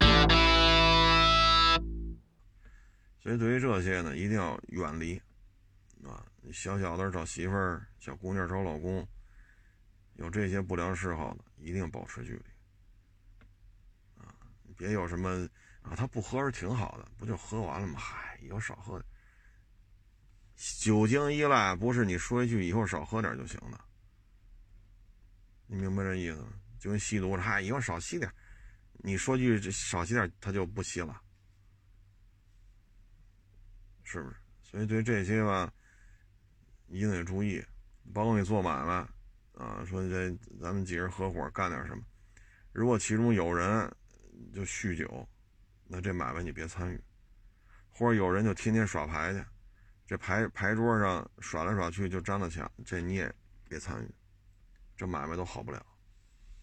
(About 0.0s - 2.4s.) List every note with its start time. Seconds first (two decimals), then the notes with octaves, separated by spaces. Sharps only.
0.02 A1 D3
0.30 E3 E4